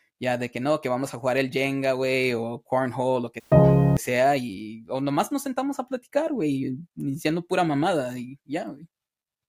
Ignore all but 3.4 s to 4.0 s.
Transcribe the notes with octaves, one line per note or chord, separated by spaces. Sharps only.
C#2 C#3 F3 G#3 D#5